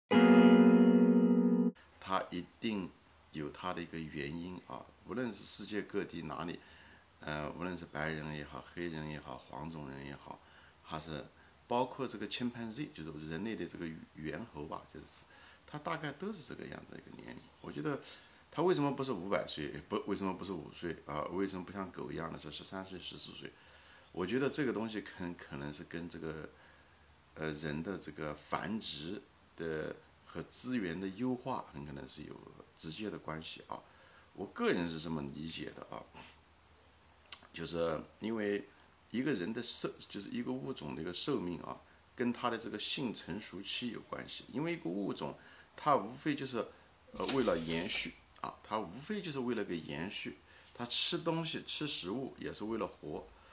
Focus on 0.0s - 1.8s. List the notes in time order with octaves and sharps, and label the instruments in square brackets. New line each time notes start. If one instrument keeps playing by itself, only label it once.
[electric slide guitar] F#3 A#3 B3 G#4 B4